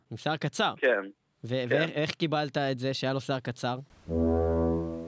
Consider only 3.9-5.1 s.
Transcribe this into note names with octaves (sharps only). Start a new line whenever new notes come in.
E2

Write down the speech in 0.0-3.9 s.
עם שיער קצר. כן. ו- ואיך איך קיבלת את זה שהיה לו שיער קצר?